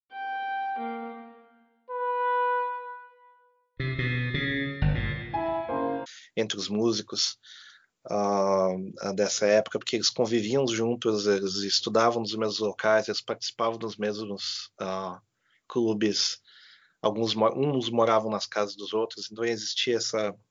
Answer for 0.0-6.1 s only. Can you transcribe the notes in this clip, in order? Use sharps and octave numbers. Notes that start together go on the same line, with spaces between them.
G5
A#3
B4
C3
B2
C#3
G1
A#2
E4 G#5
C#3 A#3 C5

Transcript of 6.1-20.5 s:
entre os músicos uh, dessa época, porque eles conviviam juntos, eles estudavam nos mesmos locais, eles participavam dos mesmos uh, clubes, alguns uns moravam nas casas dos outros, então existia essa